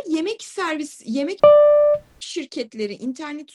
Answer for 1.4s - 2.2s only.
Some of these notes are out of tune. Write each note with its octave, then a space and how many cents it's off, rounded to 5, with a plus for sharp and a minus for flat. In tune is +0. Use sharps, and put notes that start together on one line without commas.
D5 +10